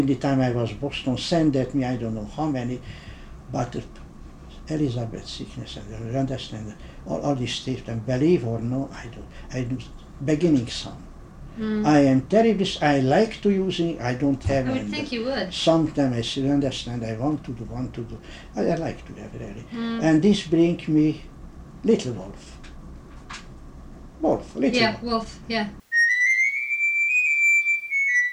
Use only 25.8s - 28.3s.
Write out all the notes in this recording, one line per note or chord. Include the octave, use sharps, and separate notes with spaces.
A#6
B6
C7
C#7
D7
D7
D7
D7
D#7
D7
C#7
B6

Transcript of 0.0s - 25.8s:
the time I was Boston, sent at me, I don't know how many, but Elizabeth sickness, and you understand, all, all these things, and believe or no, I don't, I do, beginning some. Mm. I am terribly, I like to using, I don't have I would think you would. Sometimes I still understand, I want to do, want to do, I, I like to have really. Mm. And this bring me Little Wolf. Wolf, Little Yeah, Wolf. Wolf. Yeah.